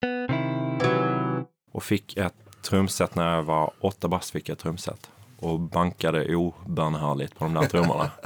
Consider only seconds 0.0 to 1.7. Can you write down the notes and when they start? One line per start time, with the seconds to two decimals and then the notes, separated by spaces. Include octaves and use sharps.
0.03 B3
0.29 C3 D#3 E4
0.80 E3 F#3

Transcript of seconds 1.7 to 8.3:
Och fick ett trumset när jag var åtta bast fick jag ett trumset. Och bankade obönhörligt på de där trummorna.